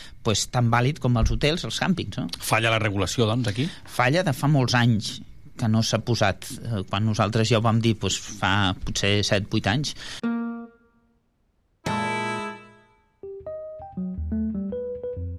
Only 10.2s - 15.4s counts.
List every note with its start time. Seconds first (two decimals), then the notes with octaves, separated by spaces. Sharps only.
10.23 A#3
11.86 A#2 G#3 E4 A5
13.23 G4
13.47 D#5
13.82 G5
13.97 F#3
14.18 D#2
14.32 A3
14.55 G3
14.72 B4
15.04 B4
15.17 F2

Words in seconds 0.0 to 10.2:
doncs, tan vàlid com els hotels, els càmpings. No? Falla la regulació, doncs, aquí? Falla de fa molts anys que no s'ha posat. Eh, Quan nosaltres ja ho vam dir doncs, fa potser 7-8 anys,